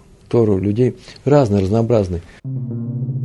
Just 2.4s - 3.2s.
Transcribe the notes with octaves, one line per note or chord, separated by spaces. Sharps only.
C3
A#2
A#2
C3
D3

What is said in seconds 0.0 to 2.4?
Тору людей, разный, разнообразный.